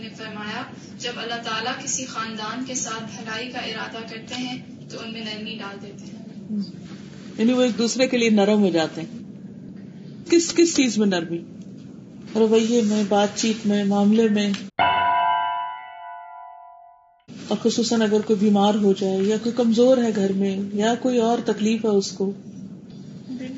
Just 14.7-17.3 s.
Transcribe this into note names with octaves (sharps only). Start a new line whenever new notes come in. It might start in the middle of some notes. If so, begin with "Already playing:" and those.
F5 F#5 A5 B5 G6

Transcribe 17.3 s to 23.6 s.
اور خصوصاً اگر کوئی بیمار ہو جائے یا کوئی کمزور ہے گھر میں یا کوئی اور تکلیف ہے اس کو